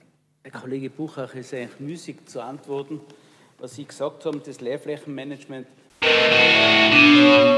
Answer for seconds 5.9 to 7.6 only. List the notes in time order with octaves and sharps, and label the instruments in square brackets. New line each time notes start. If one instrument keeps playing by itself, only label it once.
[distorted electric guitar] C3 A3 [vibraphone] A#4 B4 D#5
[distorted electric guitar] A2 F#4
[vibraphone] G#4 D5 E5
[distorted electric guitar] B2 [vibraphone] D4
[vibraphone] B3 C#5 C#6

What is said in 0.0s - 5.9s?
Herr Kollege Buchacher, ist eigentlich müßig zu antworten was Sie gesagt haben, das Leerflächenmanagement